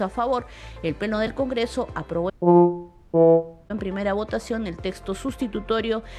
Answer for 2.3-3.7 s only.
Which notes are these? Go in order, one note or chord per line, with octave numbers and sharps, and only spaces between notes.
F3
E3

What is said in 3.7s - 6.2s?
en primera votación el texto sustitutorio